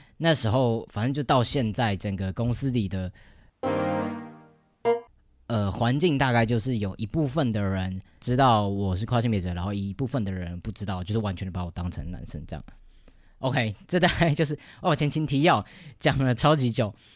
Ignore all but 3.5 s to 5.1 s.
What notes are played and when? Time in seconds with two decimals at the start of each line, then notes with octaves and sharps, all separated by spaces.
3.63 G2 D#3 A#3 C4
4.85 A#3